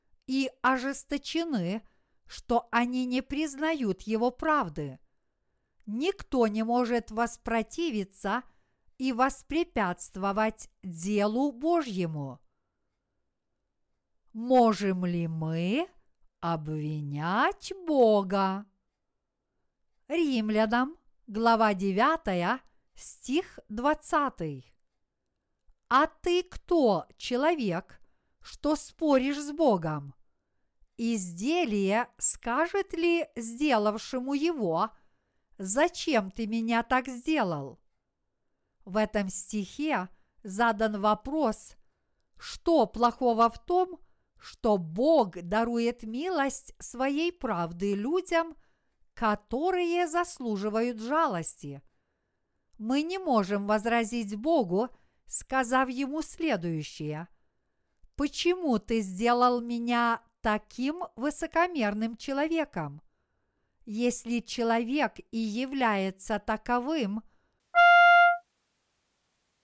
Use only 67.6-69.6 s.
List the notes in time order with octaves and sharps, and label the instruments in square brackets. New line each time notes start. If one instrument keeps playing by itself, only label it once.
[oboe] F5